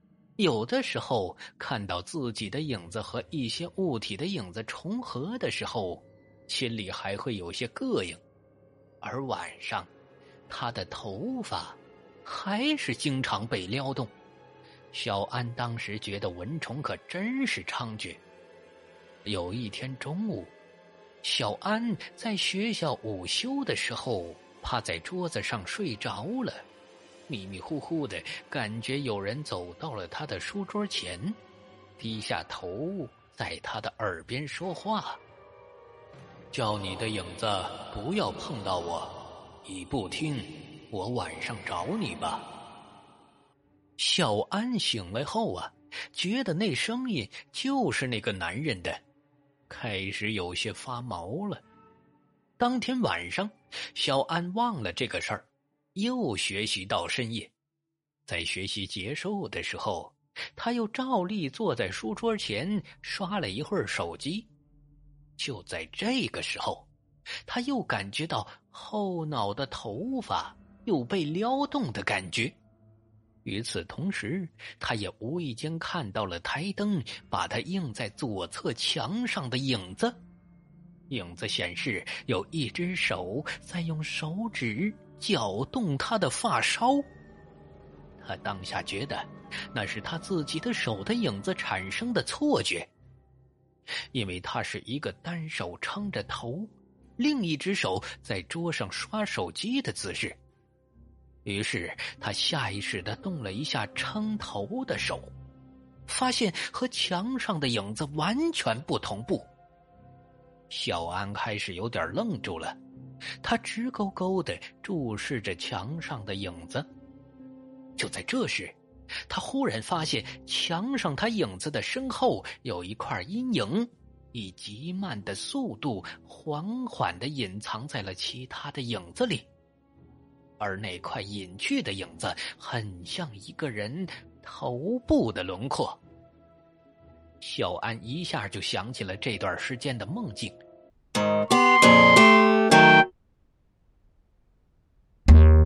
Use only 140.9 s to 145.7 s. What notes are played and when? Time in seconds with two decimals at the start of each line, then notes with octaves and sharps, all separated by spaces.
141.15 G#2 D#3
141.51 B3 G4 C6
141.82 F2 A#2 G#4
142.16 A3 G4
142.71 D#3 F#3 A3 G5
145.28 D#2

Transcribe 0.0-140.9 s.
有的时候看到自己的影子和一些物体的影子重合的时候，心里还会有些膈应；而晚上，他的头发还是经常被撩动。小安当时觉得蚊虫可真是猖獗。有一天中午，小安在学校午休的时候，趴在桌子上睡着了。迷迷糊糊的感觉，有人走到了他的书桌前，低下头在他的耳边说话：“叫你的影子不要碰到我，你不听，我晚上找你吧。”小安醒来后啊，觉得那声音就是那个男人的，开始有些发毛了。当天晚上，小安忘了这个事儿。又学习到深夜，在学习结束的时候，他又照例坐在书桌前刷了一会儿手机。就在这个时候，他又感觉到后脑的头发又被撩动的感觉。与此同时，他也无意间看到了台灯把他映在左侧墙上的影子。影子显示有一只手在用手指。搅动他的发梢，他当下觉得那是他自己的手的影子产生的错觉，因为他是一个单手撑着头，另一只手在桌上刷手机的姿势。于是他下意识的动了一下撑头的手，发现和墙上的影子完全不同步。小安开始有点愣住了，他直勾勾的注视着墙上的影子。就在这时，他忽然发现墙上他影子的身后有一块阴影，以极慢的速度缓缓的隐藏在了其他的影子里。而那块隐去的影子，很像一个人头部的轮廓。小安一下就想起了这段时间的梦境，